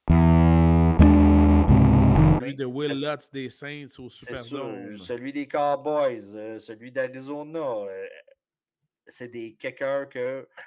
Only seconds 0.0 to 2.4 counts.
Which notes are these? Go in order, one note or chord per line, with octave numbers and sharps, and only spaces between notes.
E2
D#2 G#3 A#3 D4
C#2 G#2 C3
F1 D#3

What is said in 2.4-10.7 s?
Celui de Will Lutz des Saints au Superdome. Celui des Cowboys, celui d'Arizona. c'est des kickers que